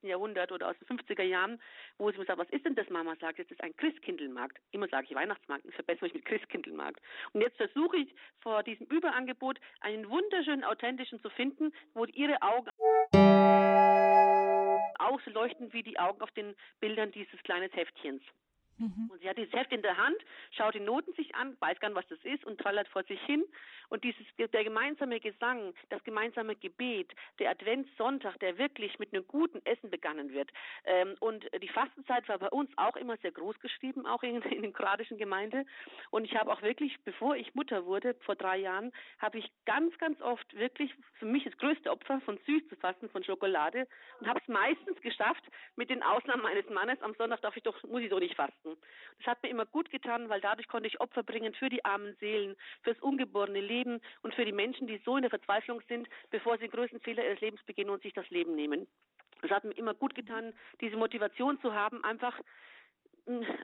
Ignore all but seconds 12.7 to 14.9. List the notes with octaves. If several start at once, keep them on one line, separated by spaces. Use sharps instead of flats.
A4 F#5
G3 E5 G#5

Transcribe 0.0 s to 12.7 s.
Jahrhundert oder aus den 50er Jahren, wo sie mir sagt, was ist denn das, Mama sagt, das ist ein Christkindlmarkt. Immer sage ich Weihnachtsmarkt, ich verbessere mich mit Christkindlmarkt. Und jetzt versuche ich vor diesem Überangebot einen wunderschönen, authentischen zu finden, wo ihre Augen